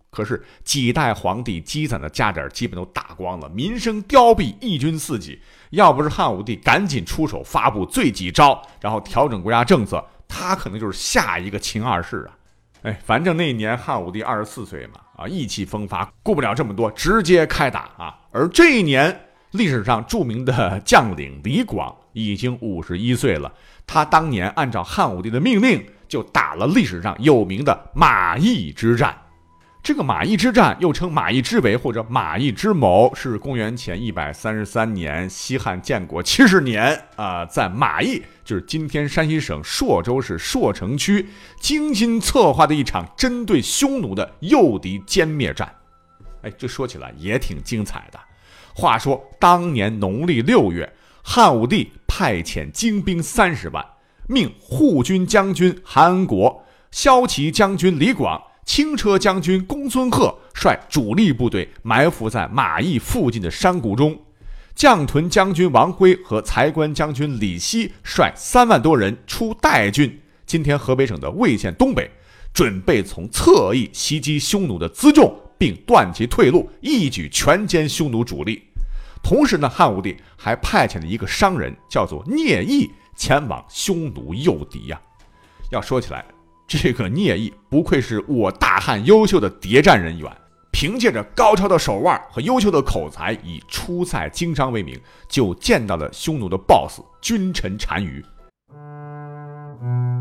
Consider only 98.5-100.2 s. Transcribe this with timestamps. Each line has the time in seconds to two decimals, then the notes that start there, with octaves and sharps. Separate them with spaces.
98.72 D3
99.77 B2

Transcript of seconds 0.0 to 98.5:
可是几代皇帝积攒的家底儿基本都打光了，民生凋敝，义军四起。要不是汉武帝赶紧出手发布罪己诏，然后调整国家政策，他可能就是下一个秦二世啊！哎，反正那年汉武帝二十四岁嘛，啊，意气风发，顾不了这么多，直接开打啊！而这一年，历史上著名的将领李广已经五十一岁了，他当年按照汉武帝的命令。就打了历史上有名的马邑之战。这个马邑之战又称马邑之围或者马邑之谋，是公元前一百三十三年，西汉建国七十年啊，在马邑，就是今天山西省朔州市朔城区，精心策划的一场针对匈奴的诱敌歼灭战。哎，这说起来也挺精彩的。话说当年农历六月，汉武帝派遣精兵三十万，命护军将军韩国、骁骑将军李广。轻车将军公孙贺率主力部队埋伏在马邑附近的山谷中，将屯将军王辉和财官将军李希率三万多人出代郡（今天河北省的魏县东北），准备从侧翼袭击匈奴的辎重，并断其退路，一举全歼匈奴主力。同时呢，汉武帝还派遣了一个商人，叫做聂毅，前往匈奴诱敌呀。要说起来。这个聂毅不愧是我大汉优秀的谍战人员，凭借着高超的手腕和优秀的口才，以出塞经商为名，就见到了匈奴的 BOSS 君臣单于。